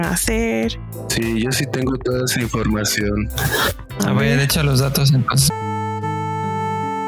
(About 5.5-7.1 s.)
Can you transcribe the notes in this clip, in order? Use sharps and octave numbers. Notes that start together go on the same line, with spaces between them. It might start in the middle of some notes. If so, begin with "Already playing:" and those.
Already playing: G#2 A4
G#2
D#3 A4
G3
C#4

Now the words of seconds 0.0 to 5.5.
a hacer. Sí, yo sí tengo toda esa información. A ver, echa los datos entonces,